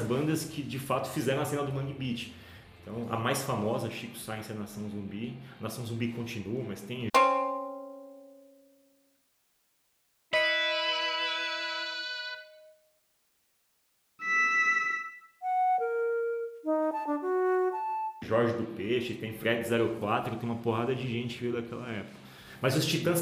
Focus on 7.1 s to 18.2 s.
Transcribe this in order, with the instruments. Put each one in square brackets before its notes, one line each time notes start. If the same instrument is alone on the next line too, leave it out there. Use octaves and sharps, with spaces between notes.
[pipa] C4 C#4
[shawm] E4 [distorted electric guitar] B4 [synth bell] D#5 C#7 [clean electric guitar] B5
[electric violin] E6 B6
[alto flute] F#5
A#4
D#4
A5
D4
F#4
A5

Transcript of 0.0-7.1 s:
bandas que de fato fizeram a cena do Mangue Beat. Então, a mais famosa, Chico Sainz, é Nação Zumbi. Nação Zumbi continua, mas tem